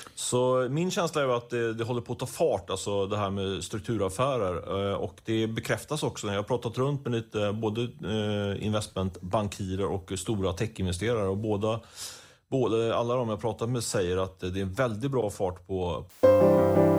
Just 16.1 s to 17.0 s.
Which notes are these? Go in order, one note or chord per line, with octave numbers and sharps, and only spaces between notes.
G2 C5
E3 G3 D4
G2
E3 G3 D4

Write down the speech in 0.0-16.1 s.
Så min känsla är att det, det, håller på att ta fart, alltså det här med strukturaffärer. Eh, och det bekräftas också. Jag har pratat runt med lite både eh, investmentbankirer och stora techinvesterare och båda Både, alla de jag pratat med säger att det är en väldigt bra fart på,